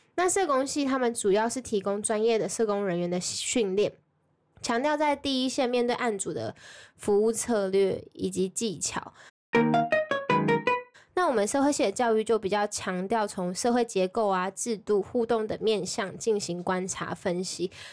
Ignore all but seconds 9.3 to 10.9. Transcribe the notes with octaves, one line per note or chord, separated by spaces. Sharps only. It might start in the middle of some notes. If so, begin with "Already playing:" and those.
D#2 D#3 A#3 A#4
F5
D#5
C#5
F#2 D#3 G#3 B4
A#4
B4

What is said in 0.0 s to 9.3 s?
那社工系他们主要是提供专业的社工人员的训练，强调在第一线面对案主的服务策略以及技巧。